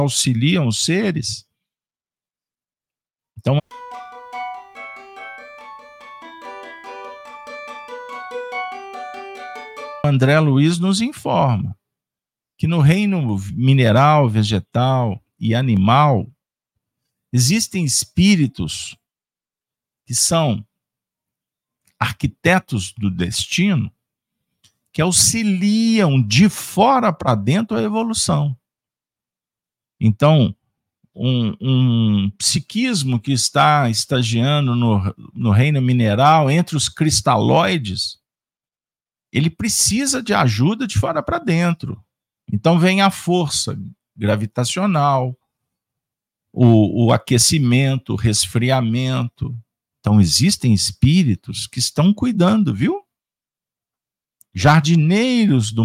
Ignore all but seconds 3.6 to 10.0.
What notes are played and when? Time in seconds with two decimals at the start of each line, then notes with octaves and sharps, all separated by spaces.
3.71 B4
3.91 F#5 B5 D6
4.12 B4
4.33 F#5 B5 D6
4.54 G4
4.75 C#5 E5 G5
4.96 G4
5.16 C#5 E5 G5
5.38 D5
5.58 A5 C#6
5.79 D5
6.01 A5 C#6
6.22 E4
6.42 G4 B4 D5
6.63 E4
6.84 G4 B4 D5
7.04 D5
7.25 A5 D6
7.47 D5
7.68 A5 D6
7.88 B4
8.09 F#5 C#6
8.31 B4
8.52 F#5 C#6
8.72 G4
8.93 D5 F#5
9.14 G4
9.35 D5 F#5
9.55 A4
9.77 D5 A5 D6